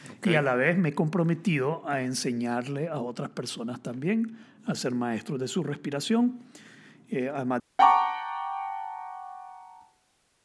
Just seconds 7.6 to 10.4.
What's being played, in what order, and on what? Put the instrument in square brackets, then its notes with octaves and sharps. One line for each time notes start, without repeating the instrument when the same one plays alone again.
[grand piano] F#5 G5 A5 A#5 C#6 D6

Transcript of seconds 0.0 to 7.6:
Ok. Y a la vez me he comprometido a enseñarle a otras personas también a ser maestros de su respiración. Eh, además